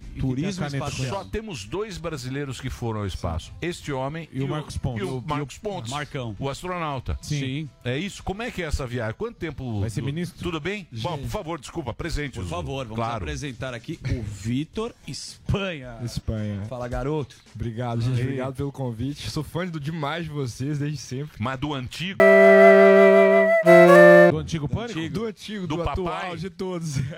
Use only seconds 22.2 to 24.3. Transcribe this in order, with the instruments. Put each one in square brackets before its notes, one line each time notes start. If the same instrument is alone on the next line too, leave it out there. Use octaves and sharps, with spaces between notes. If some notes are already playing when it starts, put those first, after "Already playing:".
Already playing: [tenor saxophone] G3 [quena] E5
[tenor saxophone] F3 [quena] E5
[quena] C#5
D5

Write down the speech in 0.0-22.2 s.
Turismo espacial. Só temos dois brasileiros que foram ao espaço. Este homem E o Marcos Pontes. E o E o- Marcos Pontes. Marcão. O astronauta. Sim. É isso? Como é que é essa viagem? Quanto tempo? Vai ser do- ministro? Tudo bem? Bom, por favor, desculpa, presente. Por favor, vamos claro. apresentar aqui o Vitor Espanha. Espanha. Fala, garoto. Obrigado, gente. Obrigado pelo convite. Sou fã do demais de vocês desde sempre. Mas do antigo?